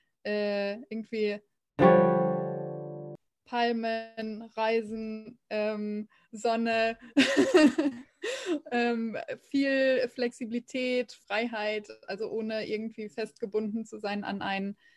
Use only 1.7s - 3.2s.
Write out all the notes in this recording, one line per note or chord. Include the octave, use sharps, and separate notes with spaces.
D3 F3 G3 C#5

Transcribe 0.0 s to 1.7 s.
äh, irgendwie